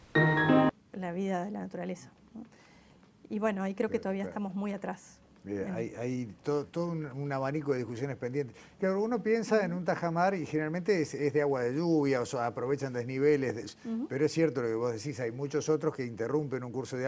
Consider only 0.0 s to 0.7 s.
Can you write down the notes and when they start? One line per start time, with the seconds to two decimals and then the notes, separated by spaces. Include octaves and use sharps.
0.15 D#3 A#6
0.37 G#6
0.49 C4 D#4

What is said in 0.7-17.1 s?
la vida de la naturaleza. Y bueno, ahí creo que todavía estamos muy atrás. hay, todo, un, abanico de discusiones pendientes. Claro, uno piensa en un tajamar y generalmente es, de agua de lluvia, o sea, aprovechan desniveles, pero es cierto lo que vos decís, hay muchos otros que interrumpen un curso de